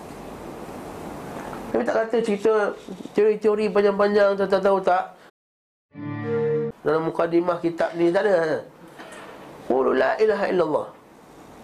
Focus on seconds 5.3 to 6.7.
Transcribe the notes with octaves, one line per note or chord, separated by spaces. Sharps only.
A2 D3 D4
A#4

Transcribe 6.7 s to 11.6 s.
Dalam mukadimah kitab ni Tak ada. Qulu la ilaha illallah.